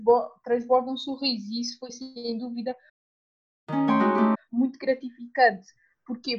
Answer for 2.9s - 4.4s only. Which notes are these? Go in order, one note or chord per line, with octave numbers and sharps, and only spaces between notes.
D#3 C#4
A3 C#5 G5 C6
G#3 D#4 E4 F#4
A3 G4